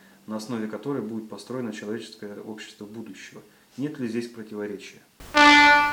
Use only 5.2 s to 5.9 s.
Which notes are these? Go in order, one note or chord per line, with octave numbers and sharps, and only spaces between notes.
D4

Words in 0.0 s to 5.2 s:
на основе которой будет построено человеческое общество будущего. Нет ли здесь противоречия?